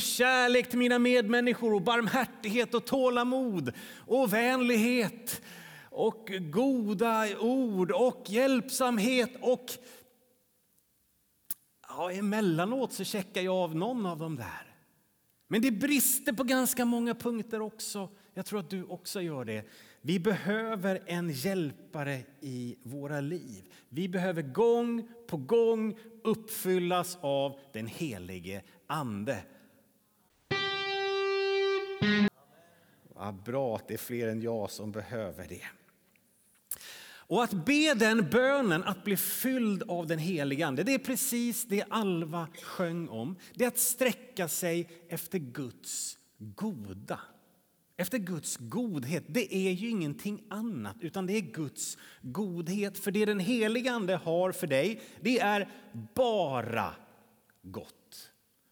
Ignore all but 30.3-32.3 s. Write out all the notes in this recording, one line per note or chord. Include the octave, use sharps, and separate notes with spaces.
G4
G#3